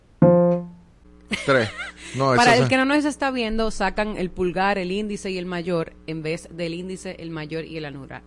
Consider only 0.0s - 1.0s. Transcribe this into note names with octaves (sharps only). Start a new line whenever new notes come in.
F3